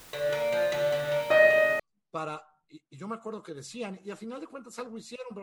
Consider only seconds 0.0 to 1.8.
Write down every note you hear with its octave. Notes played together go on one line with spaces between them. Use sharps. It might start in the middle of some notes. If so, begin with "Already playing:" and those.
D3
A#3
F3
D3
D3
A#3
F3 D#5
D3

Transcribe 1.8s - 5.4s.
para, y, yo me acuerdo que decían, y a final de cuentas algo hicieron, pero